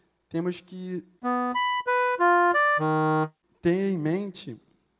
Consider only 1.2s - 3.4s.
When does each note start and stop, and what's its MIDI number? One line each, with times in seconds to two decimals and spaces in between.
1.24 1.52 59
1.55 1.80 83
1.87 2.15 71
2.19 2.51 65
2.54 2.78 74
2.79 3.23 51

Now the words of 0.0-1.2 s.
temos que